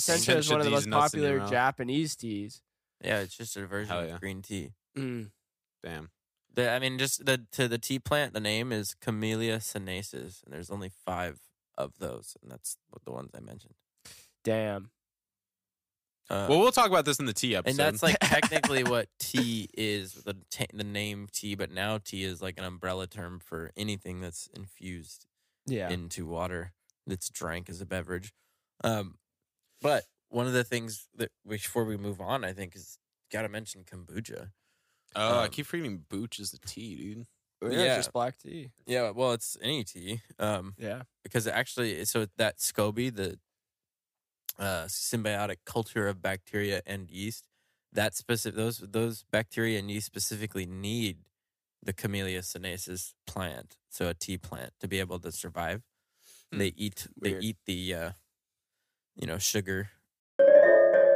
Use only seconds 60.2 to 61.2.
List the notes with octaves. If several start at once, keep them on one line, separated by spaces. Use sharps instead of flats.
C#5
D5
D#5
F4 A4 C#5 D5 E5
C#5 D#5